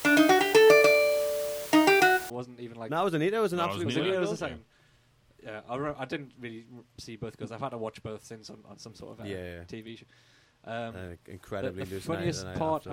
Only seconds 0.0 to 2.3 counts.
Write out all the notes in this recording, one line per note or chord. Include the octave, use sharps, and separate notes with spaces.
D4
D#4
F#4
G4
A4
D5
D5
D#4
G4
F#4